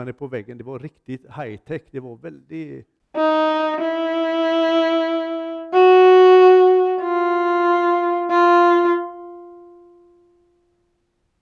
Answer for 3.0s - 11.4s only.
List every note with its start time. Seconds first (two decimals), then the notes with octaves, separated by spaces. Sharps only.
3.16 D#4
3.81 E4
5.73 F#4
7.02 F4
8.30 F4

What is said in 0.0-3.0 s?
det på väggen. Det var riktigt high tech. Det var väldigt...